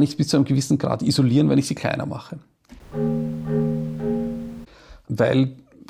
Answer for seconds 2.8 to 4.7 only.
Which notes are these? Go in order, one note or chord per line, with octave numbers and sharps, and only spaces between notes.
D#3 A#3 G#4 C5
D#3 A#3 G#4 C5
F3 A#3 G#4 C5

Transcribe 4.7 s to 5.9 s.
Weil